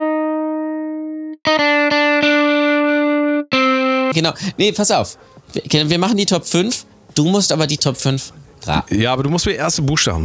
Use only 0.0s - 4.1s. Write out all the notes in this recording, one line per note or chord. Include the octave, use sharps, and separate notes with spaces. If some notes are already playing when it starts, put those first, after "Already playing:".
Already playing: D#4
D#4
D4
D4
D4
C4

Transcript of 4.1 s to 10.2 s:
genau. Nee, pass auf. Wir, wir machen die Top 5, du musst aber die Top 5 raten. Ja, aber du musst mir erste Buchstaben